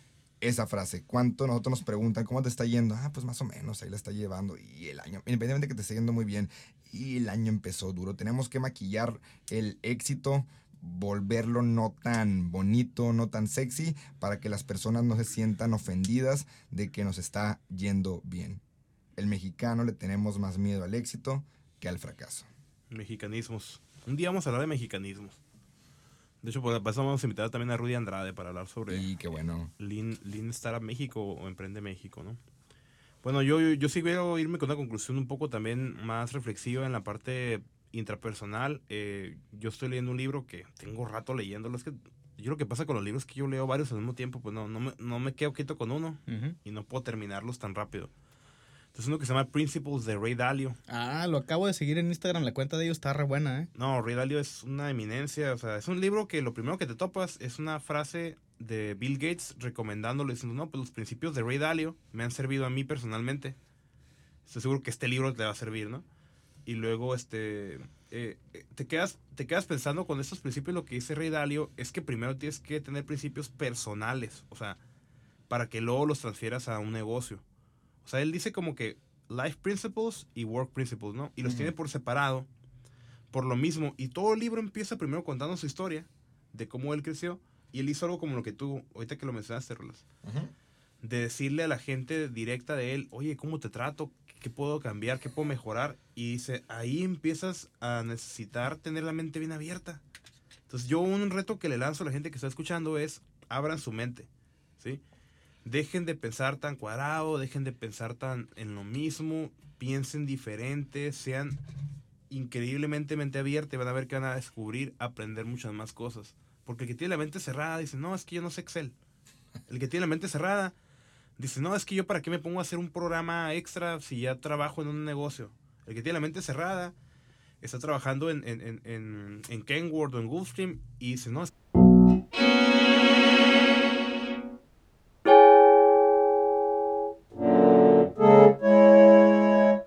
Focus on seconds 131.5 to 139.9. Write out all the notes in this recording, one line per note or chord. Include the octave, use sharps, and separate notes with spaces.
B1
A#3 B3 C#4 F#4 A#4
E4 G#4 C#5 G5 G#5
F#2 A#2 D3
C#3 G#3 A#3 G#4 A4
G#3 E4 C#5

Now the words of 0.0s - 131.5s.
esa frase. ¿Cuánto nosotros nos preguntan cómo te está yendo? Ah, pues más o menos, ahí la está llevando. Y el año, independientemente de que te esté yendo muy bien, y el año empezó duro. Tenemos que maquillar el éxito, volverlo no tan bonito, no tan sexy, para que las personas no se sientan ofendidas de que nos está yendo bien. El mexicano le tenemos más miedo al éxito que al fracaso. Mexicanismos. Un día vamos a hablar de mexicanismos. De hecho, pues vamos a invitar también a Rudy Andrade para hablar sobre Y qué bueno. Lean, Lean Startup México o Emprende México, ¿no? Bueno, yo, yo, yo sí quiero irme con una conclusión un poco también más reflexiva en la parte intrapersonal. Eh, yo estoy leyendo un libro que tengo rato leyéndolo. Es que yo lo que pasa con los libros es que yo leo varios al mismo tiempo, pues no, no, me, no me quedo quieto con uno y no puedo terminarlos tan rápido. Entonces uno que se llama Principles de Ray Dalio. Ah, lo acabo de seguir en Instagram. La cuenta de ellos está re buena, ¿eh? No, Ray Dalio es una eminencia. O sea, es un libro que lo primero que te topas es una frase de Bill Gates recomendándolo, diciendo, no, pues los principios de Ray Dalio me han servido a mí personalmente. Estoy seguro que este libro te va a servir, ¿no? Y luego, este, eh, eh, te, quedas, te quedas pensando con estos principios, lo que dice Ray Dalio es que primero tienes que tener principios personales, o sea, para que luego los transfieras a un negocio. O sea, él dice como que life principles y work principles, ¿no? Y los tiene por separado, por lo mismo. Y todo el libro empieza primero contando su historia de cómo él creció. Y él hizo algo como lo que tú, ahorita que lo mencionaste, Rolas, de decirle a la gente directa de él, oye, ¿cómo te trato? ¿Qué puedo cambiar? ¿Qué puedo mejorar? Y dice, ahí empiezas a necesitar tener la mente bien abierta. Entonces yo un reto que le lanzo a la gente que está escuchando es, abran su mente, ¿sí? Dejen de pensar tan cuadrado, dejen de pensar tan en lo mismo, piensen diferente, sean increíblemente mente abierta y van a ver que van a descubrir, aprender muchas más cosas. Porque el que tiene la mente cerrada dice, no, es que yo no sé Excel. El que tiene la mente cerrada dice, no, es que yo para qué me pongo a hacer un programa extra si ya trabajo en un negocio. El que tiene la mente cerrada está trabajando en, en, en, en, en Kenworth o en Gulfstream y dice, no, es